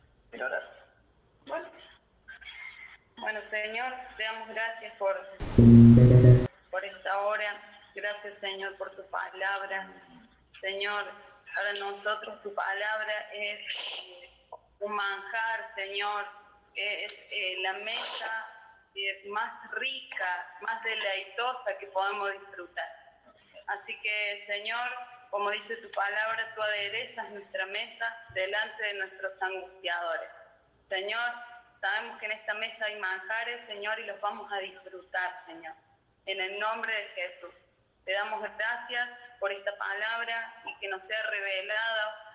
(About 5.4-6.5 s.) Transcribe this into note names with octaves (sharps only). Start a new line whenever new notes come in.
A#2
B2
B2
B2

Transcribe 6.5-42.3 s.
por esta hora. Gracias, Señor, por tu palabra. Señor, para nosotros tu palabra es eh, un manjar, Señor, es eh, la mesa más rica, más deleitosa que podemos disfrutar. Así que, Señor, como dice tu palabra, tú aderezas nuestra mesa delante de nuestros angustiadores. Señor, sabemos que en esta mesa hay manjares, Señor, y los vamos a disfrutar, Señor. En el nombre de Jesús. Te damos gracias por esta palabra y que nos sea revelado,